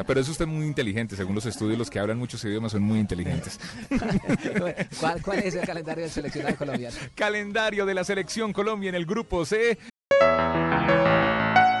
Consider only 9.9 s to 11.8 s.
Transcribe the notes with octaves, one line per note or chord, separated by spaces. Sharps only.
C#5
E2 E5
E2
E3
C#2
E3 C#5
A1
A1
A1
F#5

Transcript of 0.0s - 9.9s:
Pero es usted muy inteligente. Según los estudios, los que hablan muchos idiomas son muy inteligentes. ¿Cuál, cuál es el calendario del seleccionado colombiano? Calendario de la selección Colombia en el grupo C.